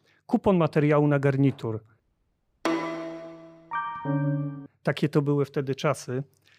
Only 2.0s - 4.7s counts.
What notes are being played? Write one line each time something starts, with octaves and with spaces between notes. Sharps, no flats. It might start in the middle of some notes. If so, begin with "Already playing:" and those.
E3
A#5 D6 G6
D3 C#4